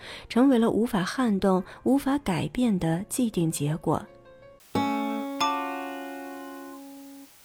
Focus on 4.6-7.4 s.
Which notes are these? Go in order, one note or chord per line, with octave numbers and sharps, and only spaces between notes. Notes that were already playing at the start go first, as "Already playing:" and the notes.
A3 C#4
F4 F#4 A5 D6